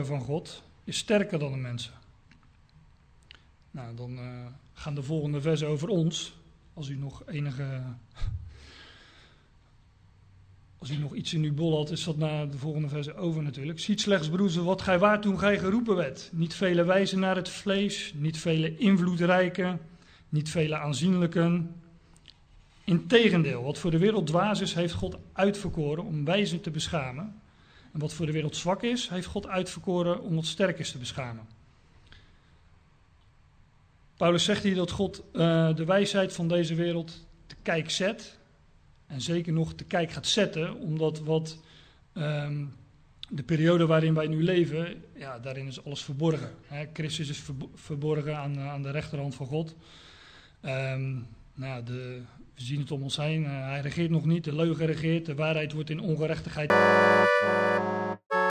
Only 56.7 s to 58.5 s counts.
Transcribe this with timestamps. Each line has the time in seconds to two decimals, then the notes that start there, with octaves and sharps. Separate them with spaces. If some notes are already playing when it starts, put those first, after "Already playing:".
Already playing: G#2 F#3 B4 D5
57.42 G#2 F#3
58.31 F#3 A4 C#5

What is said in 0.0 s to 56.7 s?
van God is sterker dan de mensen. Nou, dan uh, gaan de volgende versen over ons. Als u nog enige als u nog iets in uw bol had, is dat na de volgende verse over natuurlijk. Ziet slechts, broeder, wat gij waard toen gij geroepen werd. Niet vele wijzen naar het vlees, niet vele invloedrijke, niet vele aanzienlijken. Integendeel, wat voor de wereld dwaas is, heeft God uitverkoren om wijzen te beschamen. En wat voor de wereld zwak is, heeft God uitverkoren om wat sterk is te beschamen. Paulus zegt hier dat God uh, de wijsheid van deze wereld te kijk zet en zeker nog te kijk gaat zetten, omdat wat um, de periode waarin wij nu leven, ja, daarin is alles verborgen. Hè. Christus is verborgen aan, aan de rechterhand van God. Um, nou, de, we zien het om ons heen. Uh, hij regeert nog niet, de leugen regeert, de waarheid wordt in ongerechtigheid